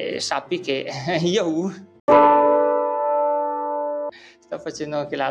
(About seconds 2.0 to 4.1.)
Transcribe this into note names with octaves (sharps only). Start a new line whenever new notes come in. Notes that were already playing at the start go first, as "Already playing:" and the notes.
D4 A4 B4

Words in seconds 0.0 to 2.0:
sappi che Yahoo